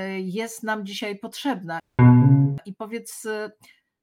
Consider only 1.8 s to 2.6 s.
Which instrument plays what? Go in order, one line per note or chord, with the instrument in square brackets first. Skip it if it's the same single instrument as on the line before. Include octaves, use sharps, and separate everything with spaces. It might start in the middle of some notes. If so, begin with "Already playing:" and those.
[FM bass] B2
C#3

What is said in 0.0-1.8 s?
jest nam dzisiaj potrzebna.